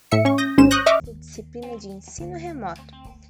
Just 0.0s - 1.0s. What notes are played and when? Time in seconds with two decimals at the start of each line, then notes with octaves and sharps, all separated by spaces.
0.11 A2 E5 C#7
0.25 C#4 C#6
0.38 D#6 G6 A#6
0.58 G#1 C#4 C5 E7
0.71 C#6 D#6 F#6 G6 A#6
0.86 D#5 E5 C#6 D6 F6